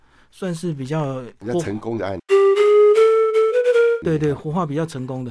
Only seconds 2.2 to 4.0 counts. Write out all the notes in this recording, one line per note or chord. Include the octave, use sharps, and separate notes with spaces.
G4
G#4
A4
A4
B4
B4
A#4